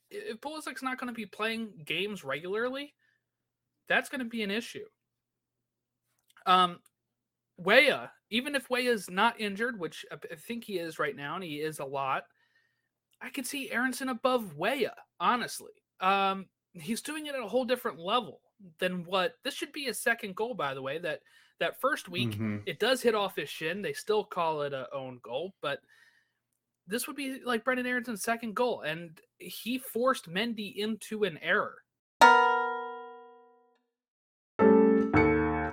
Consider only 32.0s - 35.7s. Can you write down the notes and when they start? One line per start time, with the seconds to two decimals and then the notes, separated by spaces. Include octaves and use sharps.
32.21 B3 A#4
34.59 G3 A3 C#4 A4
35.14 D#2 A4 C#7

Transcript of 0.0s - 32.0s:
If Pulisic's not going to be playing games regularly, that's going to be an issue. Um, even if Weah's not injured, which I think he is right now, and he is a lot, I could see Aaronson above Weah, honestly. Um, he's doing it at a whole different level than what this should be his second goal, by the way. That that first week Mhm. it does hit off his shin. They still call it a own goal, but this would be like Brendan Aaronson's second goal, and he forced Mendy into an error